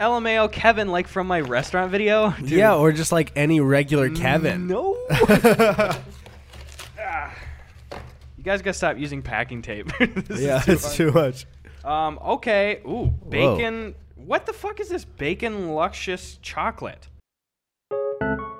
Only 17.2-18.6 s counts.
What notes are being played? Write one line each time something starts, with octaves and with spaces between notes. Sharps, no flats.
G#4 C#5
C#2 C4 A4 E5 A5 F#6
C#6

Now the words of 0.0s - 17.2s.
LMAO Kevin, like from my restaurant video. Dude, Yeah, or just like any regular Kevin. No. Ah. you guys gotta stop using packing tape. This is yeah, too it's hard. too much. Um. Okay. Ooh, bacon. What the fuck is this bacon luscious chocolate?